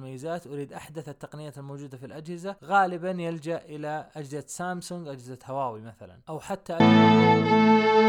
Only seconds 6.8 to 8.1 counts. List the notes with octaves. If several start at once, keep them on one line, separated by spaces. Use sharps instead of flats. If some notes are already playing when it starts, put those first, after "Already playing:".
Already playing: A2 E3 A3 B3 A4
A3 A4